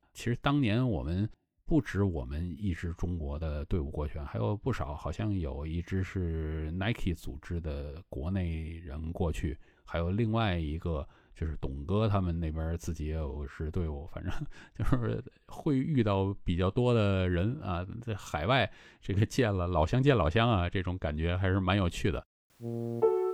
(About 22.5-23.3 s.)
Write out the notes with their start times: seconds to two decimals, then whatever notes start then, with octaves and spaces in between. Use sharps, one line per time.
22.62 A#2
23.02 F#4 A4